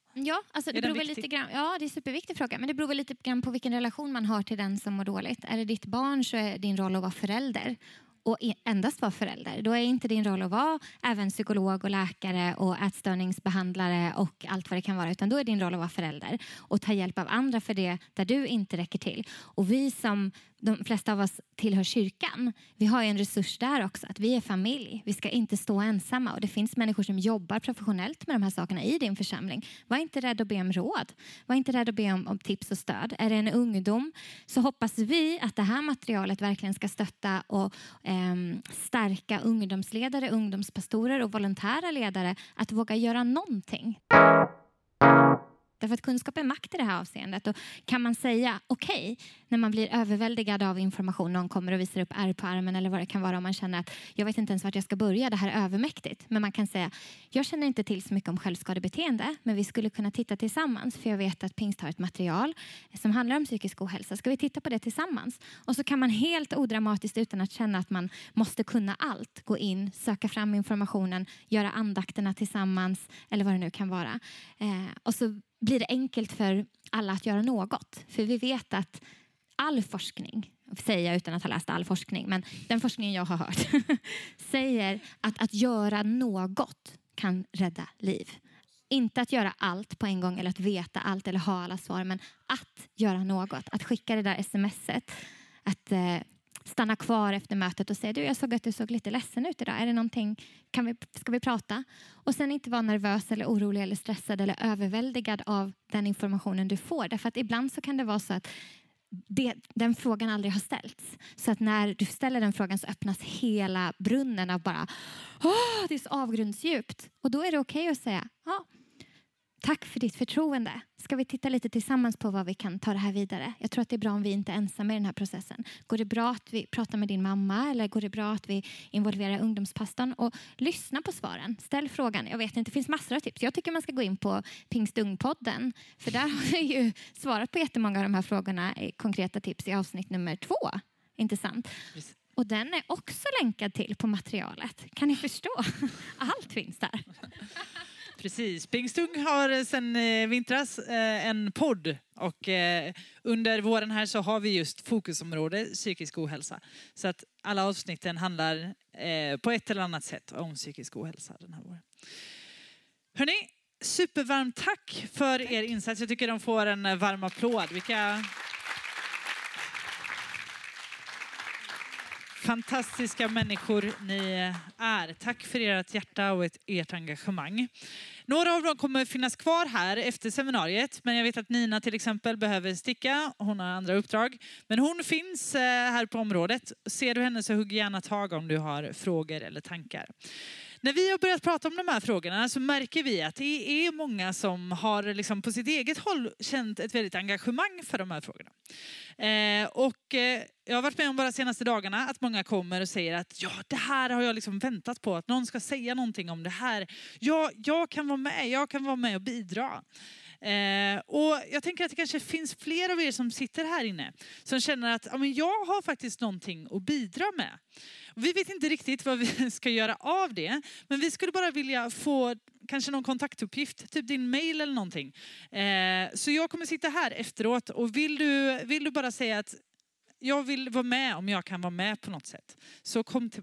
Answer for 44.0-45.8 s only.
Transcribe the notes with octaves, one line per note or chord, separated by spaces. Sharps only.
E3 G#3 C#4 E4 A#4
C#3 E3 A#3 C#4